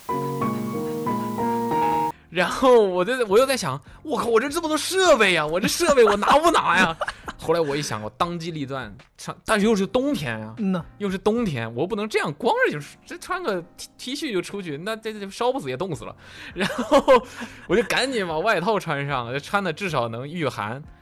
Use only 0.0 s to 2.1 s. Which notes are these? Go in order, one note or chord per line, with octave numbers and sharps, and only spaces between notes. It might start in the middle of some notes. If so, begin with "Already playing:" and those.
C#3 F#3 A#3 B5
A#2 G#3 C#6
D#3 A#3
A#2 G#3 B5
A#2 A#3 A#5
D#3 A#3 A#5
G#5
A#5